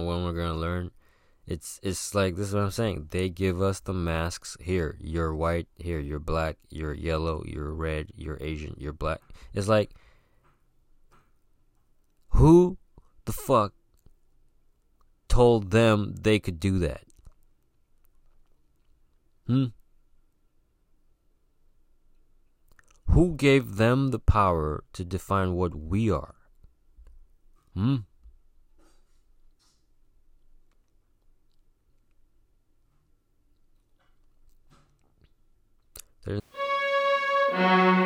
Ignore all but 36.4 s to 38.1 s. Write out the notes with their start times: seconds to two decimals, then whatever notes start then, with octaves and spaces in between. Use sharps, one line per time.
36.56 C#5
37.54 F#3